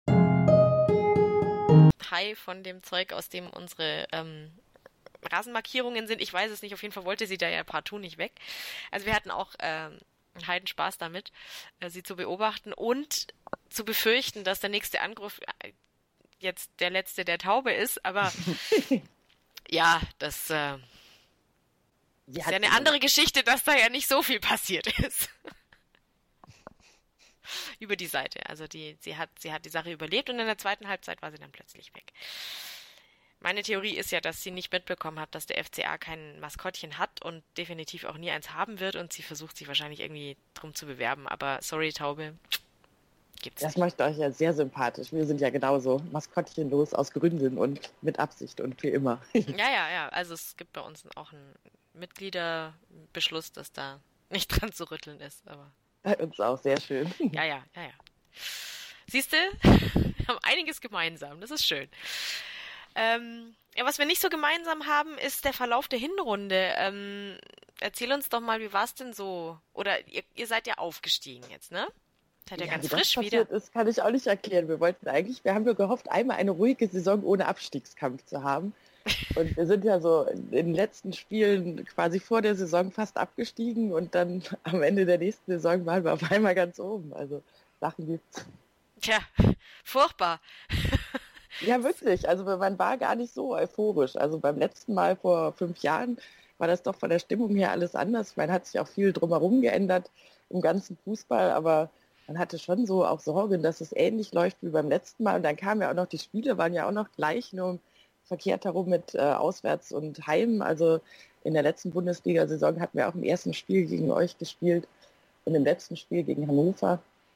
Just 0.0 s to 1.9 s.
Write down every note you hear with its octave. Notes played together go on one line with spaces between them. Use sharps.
F2 C3 G#3 F5
D#5
G#4
G#4
G#4
D#3 C4 A#4